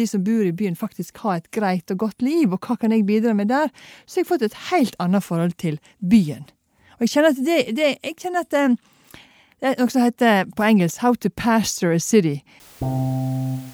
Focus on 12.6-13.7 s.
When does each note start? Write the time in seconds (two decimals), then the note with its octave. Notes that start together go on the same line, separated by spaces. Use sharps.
12.81 C3